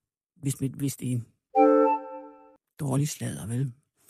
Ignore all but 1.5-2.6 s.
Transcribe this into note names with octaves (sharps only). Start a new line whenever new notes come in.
D4 A4 C5 G5
A5